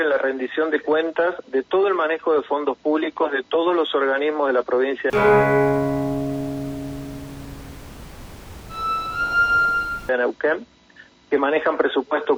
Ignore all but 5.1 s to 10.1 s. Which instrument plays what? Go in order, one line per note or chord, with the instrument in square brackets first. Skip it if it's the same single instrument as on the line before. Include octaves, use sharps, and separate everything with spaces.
[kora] C#3 G#3 B4
[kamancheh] E6
F6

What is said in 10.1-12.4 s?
de Neuquén que manejan presupuesto